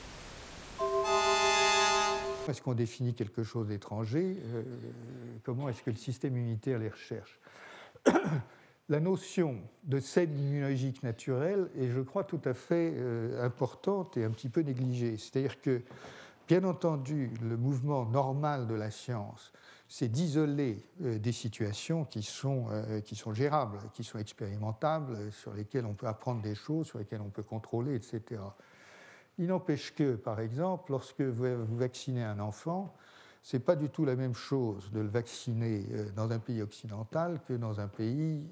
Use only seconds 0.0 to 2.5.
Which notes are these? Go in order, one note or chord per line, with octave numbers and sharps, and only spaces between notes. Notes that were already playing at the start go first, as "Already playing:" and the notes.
G4 E5 C6
G#3 G#4 A5